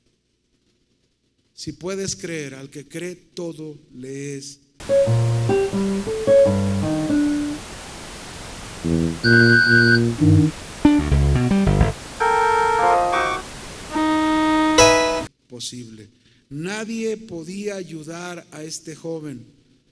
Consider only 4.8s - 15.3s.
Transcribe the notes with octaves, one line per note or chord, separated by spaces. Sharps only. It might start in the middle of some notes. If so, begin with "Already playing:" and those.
C#5
A#2
G4
G3
A4
C#5
G2
D#3
D4
E2
A#2 F#6 G6
A#2
G2 D#3
D4
D2
C#2
B2
G3
G1
G1
A4 A#4 G5
F3 A#3
D#5
D#4 F#4 C#6 D6 E6
D#4
B4 E5 G#5